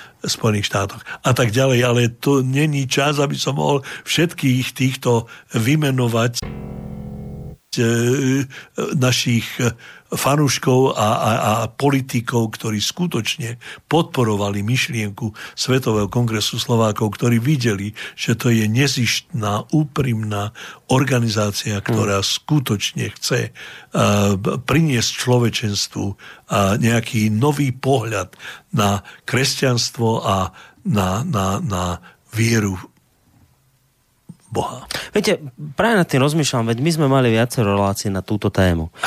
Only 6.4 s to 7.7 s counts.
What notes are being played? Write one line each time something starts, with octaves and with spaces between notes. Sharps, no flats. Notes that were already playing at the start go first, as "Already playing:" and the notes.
E1 C#2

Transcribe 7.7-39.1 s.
e, našich fanúškov a, a, a politikov, ktorí skutočne podporovali myšlienku Svetového kongresu Slovákov, ktorí videli, že to je nezištná, úprimná organizácia, ktorá hmm. skutočne chce uh, priniesť človečenstvu uh, nejaký nový pohľad na kresťanstvo a na, na, na vieru Boha. Viete, práve na tým rozmýšľam, veď my sme mali viacero relácií na túto tému.